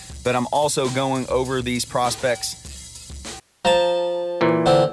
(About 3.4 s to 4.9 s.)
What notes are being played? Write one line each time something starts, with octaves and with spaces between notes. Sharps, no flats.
F3 A5 A#5
A#2 E3
D3 C4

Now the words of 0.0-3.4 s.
but I'm also going over these prospects